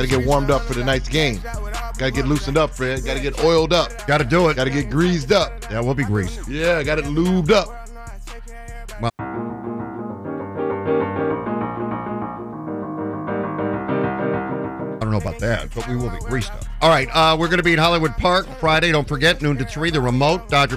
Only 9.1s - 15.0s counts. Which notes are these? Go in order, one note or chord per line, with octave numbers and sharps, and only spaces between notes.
C2
A#2 G#3
C2
A#2 G#3
C2
A#2 G#3
G2
D#3 A#3 C#4 G4
G2
D#3 A#3 C#4 G4
G2
D#3 A#3 C#4 G4
G2
D#3 A#3 C#4 G4
A#1
A#2 G#3
A#1
A#2 G#3
A#1
A#2 G#3
A#1
A#2 G#3
G#1
G#2 G3 A#3
G#1
G#2 G3 A#3
G#1
G#2 G3 A#3
G#1
G#2 G3 A#3
C2
C3 D#3 G3
C2
C3 D#3 G3
C2
C3 D#3 G3
C2
C3 D#3 G3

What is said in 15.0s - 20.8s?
I don't know about that, but we will be greased up. All right, uh, we're going to be in Hollywood Park Friday. Don't forget, noon to 3, the remote Dodger